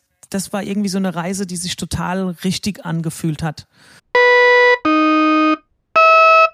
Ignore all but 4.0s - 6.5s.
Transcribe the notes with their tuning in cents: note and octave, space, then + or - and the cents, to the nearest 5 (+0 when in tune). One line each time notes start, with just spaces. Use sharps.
B4 -10
D#4 -5
E5 -30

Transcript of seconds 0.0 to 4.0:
das war irgendwie so eine Reise, die sich total richtig angefühlt hat.